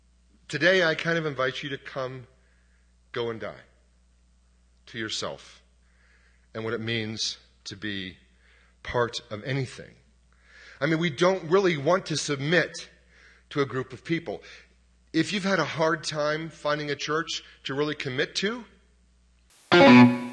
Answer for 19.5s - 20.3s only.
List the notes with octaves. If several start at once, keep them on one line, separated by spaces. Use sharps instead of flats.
F3
C#4
B2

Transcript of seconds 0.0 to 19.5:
today I kind of invite you to come, go and die to yourself and what it means to be part of anything. I mean, we don't really want to submit to a group of people. If you've had a hard time finding a church to really commit to,